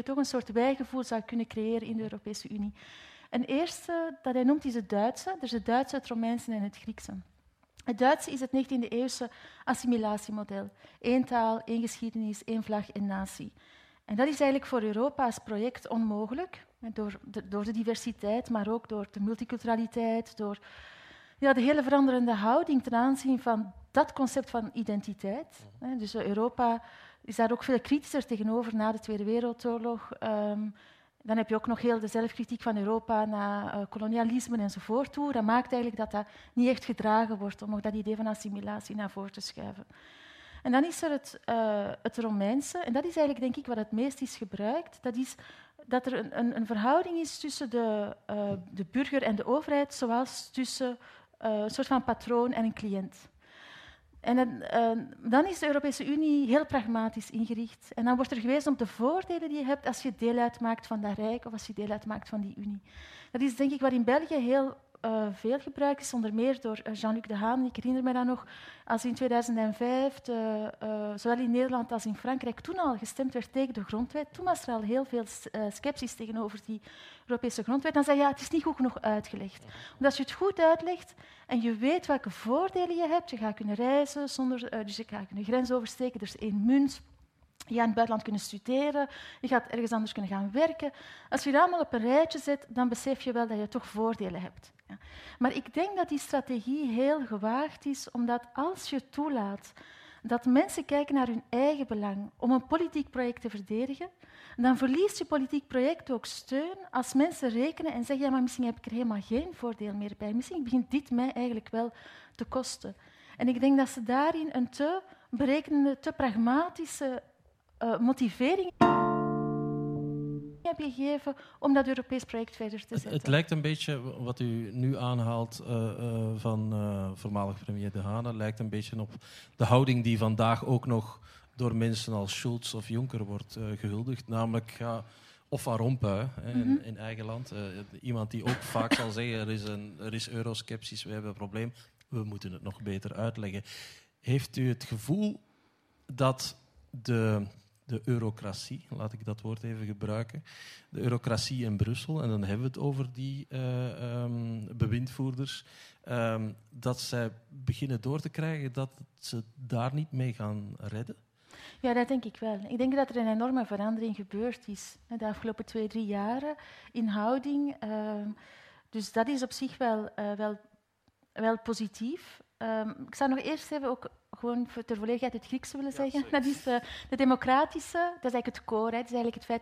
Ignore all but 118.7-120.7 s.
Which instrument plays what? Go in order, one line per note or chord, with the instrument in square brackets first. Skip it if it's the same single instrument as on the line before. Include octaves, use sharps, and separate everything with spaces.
[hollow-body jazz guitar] D3 A3 A#5 [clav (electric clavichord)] F4